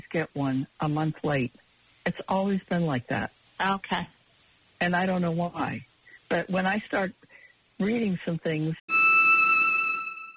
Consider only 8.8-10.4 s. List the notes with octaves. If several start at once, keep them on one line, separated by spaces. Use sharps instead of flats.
E6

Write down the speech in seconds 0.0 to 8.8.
get one a month late. It's always been like that, Okay. and I don't know why. But when I start reading some things